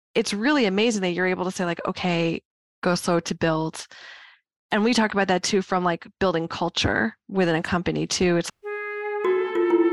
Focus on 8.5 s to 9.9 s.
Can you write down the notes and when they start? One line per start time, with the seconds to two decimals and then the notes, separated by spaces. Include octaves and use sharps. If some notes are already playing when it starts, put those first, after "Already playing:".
8.63 G#4
9.24 F#4 A4
9.55 F4
9.70 E4